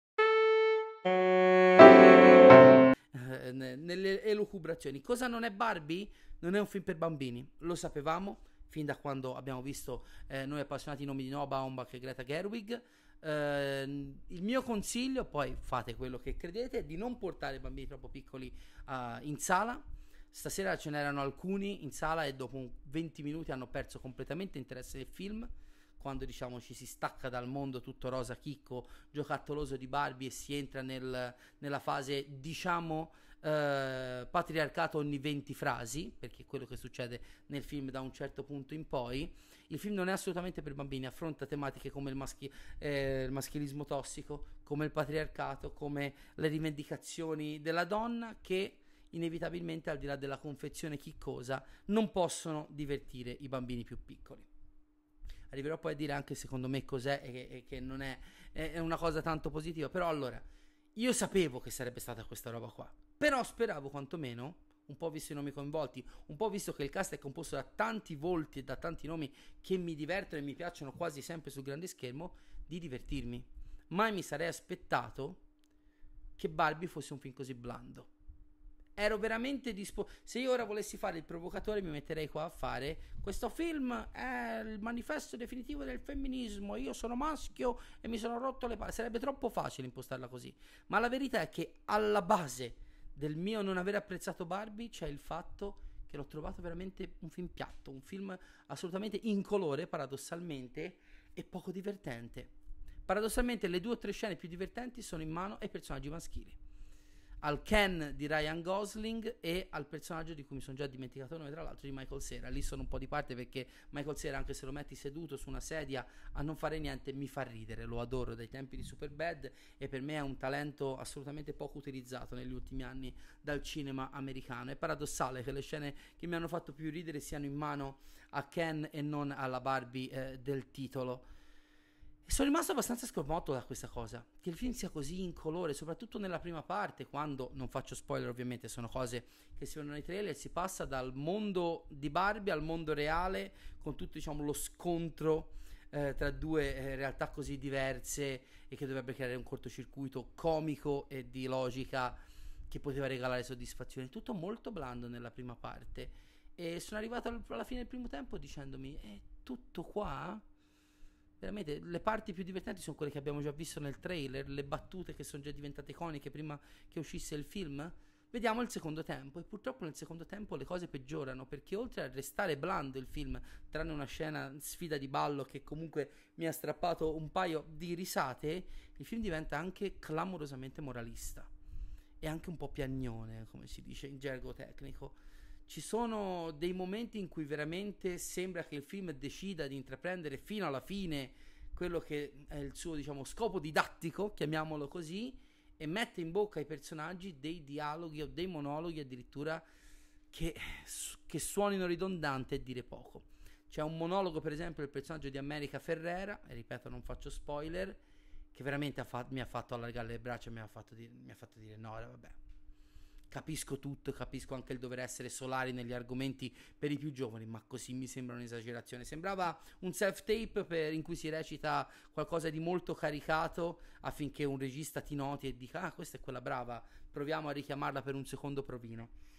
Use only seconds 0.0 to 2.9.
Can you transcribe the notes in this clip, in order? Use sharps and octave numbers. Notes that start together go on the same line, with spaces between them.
A4
F#3
G2 A3 C4 E4 G4
C3